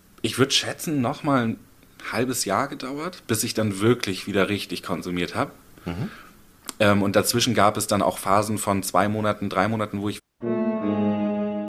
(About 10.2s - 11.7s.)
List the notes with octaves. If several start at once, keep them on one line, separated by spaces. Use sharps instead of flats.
A#2 A3
G#2 G#3